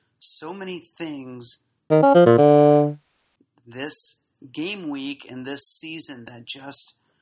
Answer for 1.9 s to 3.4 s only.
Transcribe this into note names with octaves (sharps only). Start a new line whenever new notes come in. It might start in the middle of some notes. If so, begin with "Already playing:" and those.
D#3
C#4
F3
A#2
D3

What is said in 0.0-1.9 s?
so many things